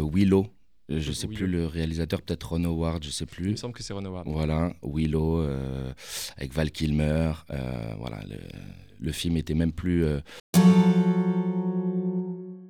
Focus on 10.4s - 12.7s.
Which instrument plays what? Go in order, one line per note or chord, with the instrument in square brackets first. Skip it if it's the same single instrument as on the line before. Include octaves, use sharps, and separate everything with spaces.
[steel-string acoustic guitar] F3 F#3 A4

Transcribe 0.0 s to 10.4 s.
euh, Willow. Euh, Je sais Willow. plus le réalisateur, peut-être Ron Howard, je sais Il plus. me semble que c'est Ron Howard. Voilà, Willow avec Val Kilmer. voilà, le, le film était même plus, euh,